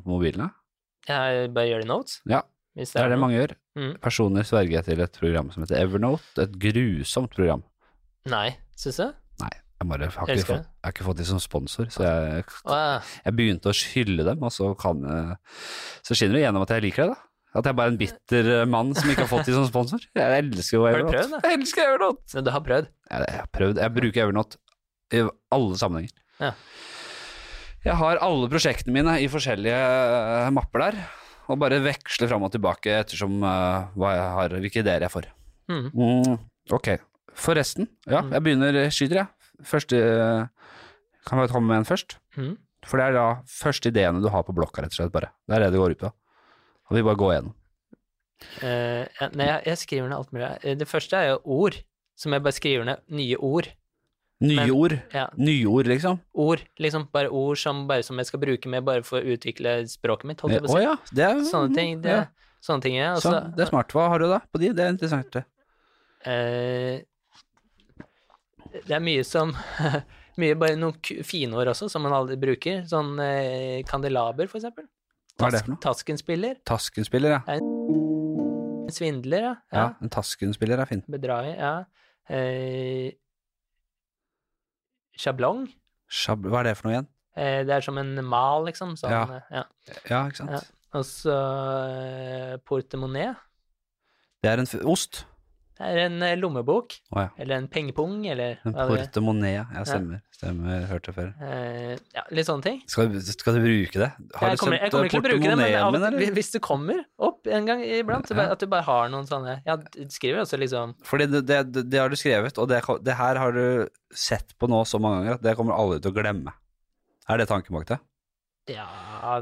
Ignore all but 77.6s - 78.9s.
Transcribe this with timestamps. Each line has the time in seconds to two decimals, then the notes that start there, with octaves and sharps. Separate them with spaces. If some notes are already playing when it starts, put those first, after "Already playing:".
Already playing: A#3 D4
77.88 D#3
78.35 A#3 D4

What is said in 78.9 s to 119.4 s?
en svindler, ja. Ja, ja. en taskenspiller er fin. Bedrager, ja. Eh, sjablong. Sjab Hva er det for noe igjen? Eh, det er som en mal, liksom. Sånn, Ja. eh, ja. Ja, ikke sant? Og så eh, portemonee. Det er en ost. Det er en eh, lommebok, oh, ja. eller en pengepung, eller En det portemonnaie. Ja, stemmer. Stemmer, hørte før. Eh, ja, litt sånne ting. Skal, du- skal du bruke det? Har Jeg kommer, ikke det, men av, min, eller? hvis det kommer opp en gang iblant, så bare, at du bare har noen sånne Ja, du skriver også liksom Fordi det, det, det, det har du skrevet, og det, det her har du sett på nå så mange ganger at det kommer alle til å glemme. Er det tanken bak det? Ja,